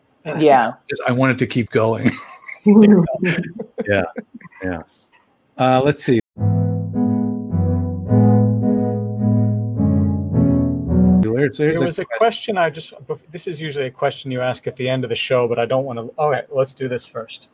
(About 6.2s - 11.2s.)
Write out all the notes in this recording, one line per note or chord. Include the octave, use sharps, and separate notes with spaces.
G#2 E3 B3
A2 G#3 B3
F#2 E3 B3
A2 G#3 B3
A2 G#3 B3
A2 G#3 B3
F#2 D3 G#3 C#4
E2 B2 A3 C#4
E2 B2 F#3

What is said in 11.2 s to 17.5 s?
There's, there's There was a question I just. This is usually a question you ask at the end of the show, but I don't want to. All right, let's do this first.